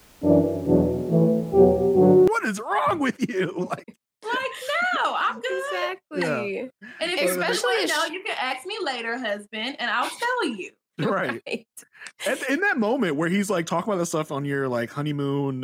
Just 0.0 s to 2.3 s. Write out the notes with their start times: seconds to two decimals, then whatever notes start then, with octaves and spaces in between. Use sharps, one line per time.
0.24 F#2 E3 D4
0.66 E2 B2 F#3 D4
1.10 A2 E3
1.53 E2 B2 F#3 G4
1.96 G2 D3 F#3 F#4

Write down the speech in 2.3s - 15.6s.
What is wrong with you? Like, like, no, I'm good. exactly. And if Especially you especially if know, you can ask me later, husband, and I'll tell you. right. And in that moment where he's like talking about the stuff on your like honeymoon,